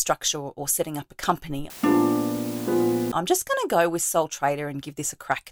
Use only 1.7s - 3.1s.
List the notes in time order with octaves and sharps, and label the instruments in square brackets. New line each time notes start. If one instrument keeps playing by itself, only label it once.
[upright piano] A#2 F3 B3 F4 G#4 [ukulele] D4
[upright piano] A#2 F3 B3 F4 G#4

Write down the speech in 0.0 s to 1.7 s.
structure or setting up a company.